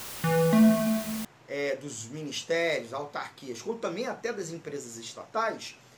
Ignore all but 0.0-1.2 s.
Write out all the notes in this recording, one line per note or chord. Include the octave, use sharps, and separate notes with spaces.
E3
A3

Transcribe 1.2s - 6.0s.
é, dos ministérios, autarquias, como também até das empresas estatais,